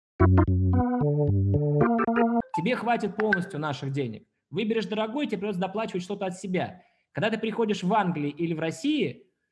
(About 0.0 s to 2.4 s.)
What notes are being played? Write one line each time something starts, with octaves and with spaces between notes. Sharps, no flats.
F#2 E4 F#4
D#4 F4
F#2
B3
D3
G2
D3
A#3 F4 G4
G4 A4
A#3
G#4 A#4